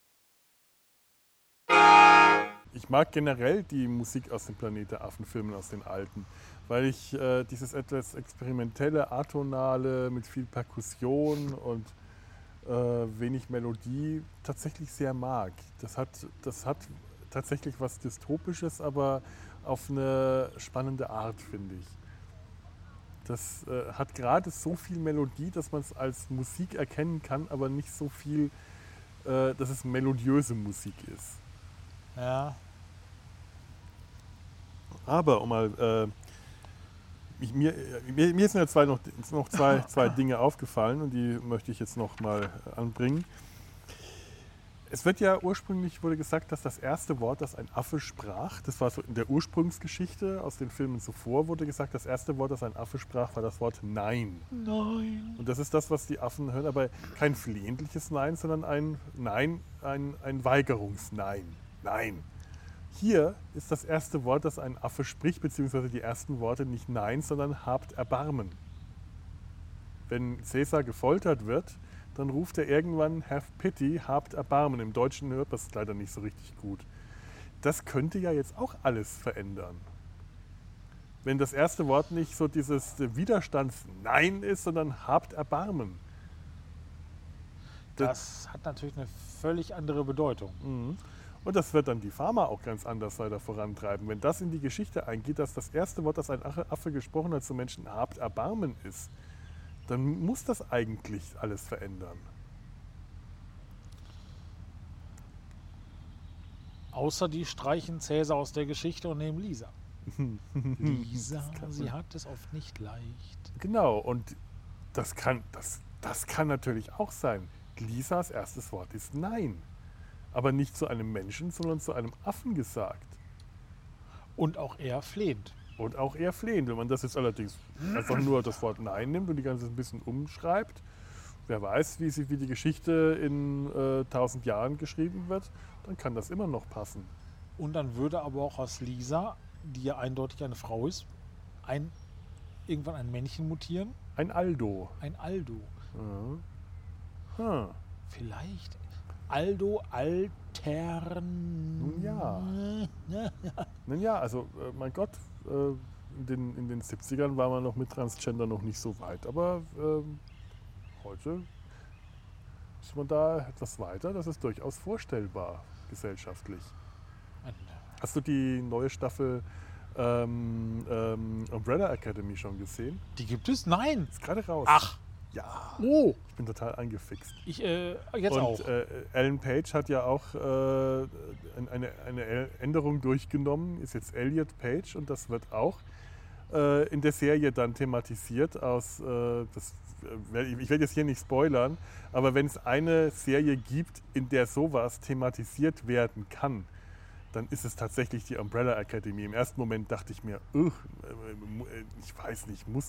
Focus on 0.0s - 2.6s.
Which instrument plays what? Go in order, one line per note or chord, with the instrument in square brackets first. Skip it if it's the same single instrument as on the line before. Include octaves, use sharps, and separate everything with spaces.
[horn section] G#2 F3 G#4 A#4 G#5